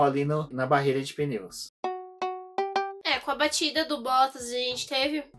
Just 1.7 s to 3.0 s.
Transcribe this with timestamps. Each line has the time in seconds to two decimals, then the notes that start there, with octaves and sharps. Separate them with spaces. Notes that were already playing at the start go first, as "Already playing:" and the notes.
1.84 F#4
2.22 F#4
2.58 G4
2.76 G4